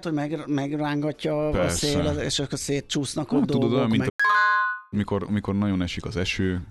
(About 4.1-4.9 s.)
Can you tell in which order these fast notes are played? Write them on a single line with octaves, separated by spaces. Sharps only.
G#6 C6 D#6 F#6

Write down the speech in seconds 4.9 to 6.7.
amikor, amikor nagyon esik az eső,